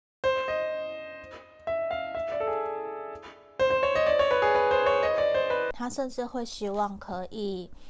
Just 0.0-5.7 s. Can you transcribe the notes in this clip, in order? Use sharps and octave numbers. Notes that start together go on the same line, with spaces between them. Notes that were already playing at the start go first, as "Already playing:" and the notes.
C5
D#5
E5
F5
E5
D5
A4
G#4
C5
C5
C#5
D#5
D5
C#5
B4
G#4
B4
C5
C#5
D#5
D5
C5
B4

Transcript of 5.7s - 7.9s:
他甚至会希望可以